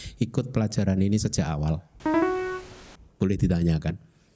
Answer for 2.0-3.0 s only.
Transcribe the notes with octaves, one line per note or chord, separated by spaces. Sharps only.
D#4
E4
F#4